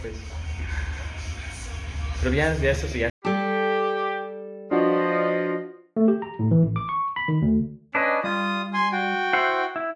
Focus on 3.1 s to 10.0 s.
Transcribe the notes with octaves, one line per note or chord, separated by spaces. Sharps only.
G3 G4 A4
F3 D4 F4 F#4 B4 D5 D#5
A3
G4
A#5
A2
E3
A1
D6
C#6
B5
D#3
D2
C#4 D4 B4 D#5
G3 F4 D#6
G#5 C6
F#4 G5
E4 C5 F#5
E4